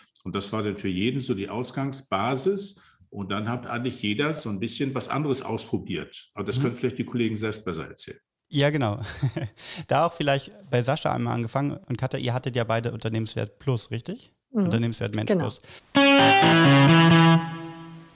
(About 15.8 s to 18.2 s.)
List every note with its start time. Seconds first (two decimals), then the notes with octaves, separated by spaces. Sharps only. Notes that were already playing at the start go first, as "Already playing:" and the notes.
15.96 C#4
16.19 G4
16.42 E3
16.65 C#3
16.88 E3
17.11 E3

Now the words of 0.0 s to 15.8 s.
Und das war dann für jeden so die Ausgangsbasis. Und dann hat eigentlich jeder so ein bisschen was anderes ausprobiert. Aber das mhm. können vielleicht die Kollegen selbst besser erzählen. Ja, genau. da auch vielleicht bei Sascha einmal angefangen. Und Katja, ihr hattet ja beide Unternehmenswert Plus, richtig? Mhm. Unternehmenswert Mensch genau. Plus.